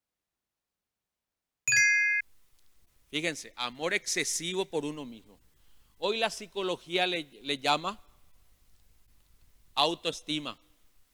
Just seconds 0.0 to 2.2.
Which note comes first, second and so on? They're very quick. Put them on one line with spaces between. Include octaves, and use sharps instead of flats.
D#7 G#6 C7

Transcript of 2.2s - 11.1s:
Fíjense, amor excesivo por uno mismo. Hoy la psicología le, llama autoestima.